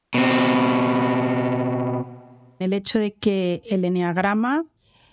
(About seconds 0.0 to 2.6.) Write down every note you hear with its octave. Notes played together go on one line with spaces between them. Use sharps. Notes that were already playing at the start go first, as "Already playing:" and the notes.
B2 C4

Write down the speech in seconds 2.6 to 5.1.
el hecho de que el eneagrama,